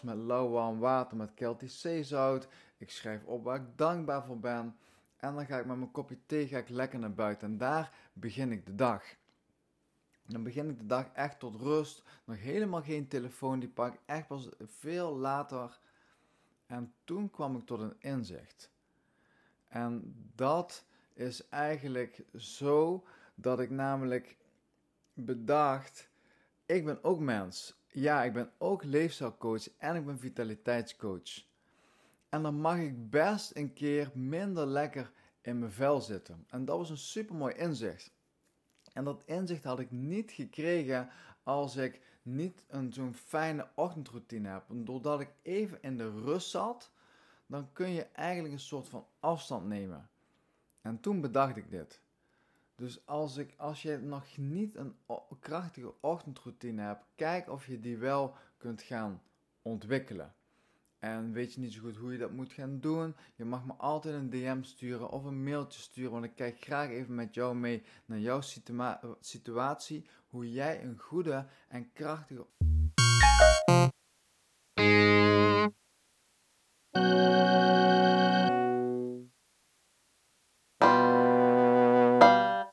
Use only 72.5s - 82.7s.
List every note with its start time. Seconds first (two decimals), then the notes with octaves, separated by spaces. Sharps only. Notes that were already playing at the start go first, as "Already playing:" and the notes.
72.61 D#2
72.98 A#2 C#6 F6 G6
73.21 A#1 G#5 A6 A#6
73.39 D#5 F5 F#6
73.68 C3 F3
74.79 G#2 G#3
76.95 B2 F#3 C#4 F#4 F#6 G6
80.82 B2 G3 F4
82.21 G3 F5